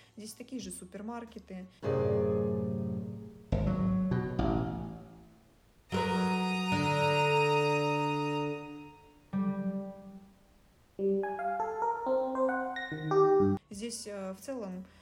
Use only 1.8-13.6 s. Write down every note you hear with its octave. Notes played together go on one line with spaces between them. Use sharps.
F#2 A2 C3 G#4 D5
G#1
F#3
B2
A1
F#3 A#4 B4 A#5 D#6
D3
G3
G3
G#5
F5
A4
A#4
C4
C5
F#5
A#6
D#3
G4
G2